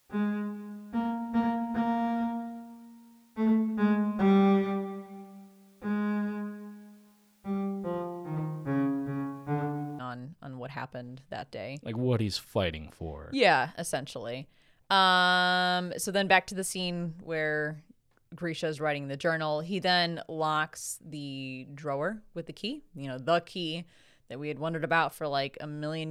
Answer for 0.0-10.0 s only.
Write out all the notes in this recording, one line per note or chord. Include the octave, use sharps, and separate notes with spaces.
G#3
A#3
A#3
A#3
A3
G#3
G3
G#3
G3
F3
D#3
C#3
C#3
D3